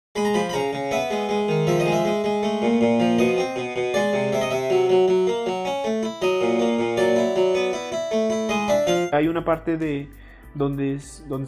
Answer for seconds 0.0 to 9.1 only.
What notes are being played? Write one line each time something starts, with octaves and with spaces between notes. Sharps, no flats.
G#3 B5
A#5
F3 B5
B5
C#3 A#5
C#3
B3 E5
G#3
G#3
D#3
F3 E5
D#5
G#3
E5
G#3
G#3
A3
A#2
A#2
F3
B2 D#5
C4
B2
B2
G#3 D5
C3
C3 E5
D#5
C3 E5
F#3
F#3
F#3
A#3
F#3
C#4
A3
E4
F#3 D#5
A#2
A#3
A#2
F#3 D5
E4
F#3
B3
E4
E4
A3
E4
G#3 D#5
D4 E5
F3 F5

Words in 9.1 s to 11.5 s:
hay una parte de donde, es- donde